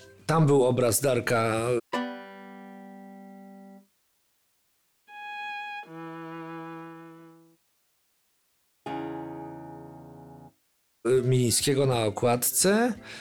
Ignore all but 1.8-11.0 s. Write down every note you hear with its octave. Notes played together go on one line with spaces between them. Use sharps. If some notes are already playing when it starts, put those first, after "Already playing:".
G3 B3 D5 B5
G#5
E3
E2 C#3 D#4 G#4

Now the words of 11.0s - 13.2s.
Milińskiego na okładce.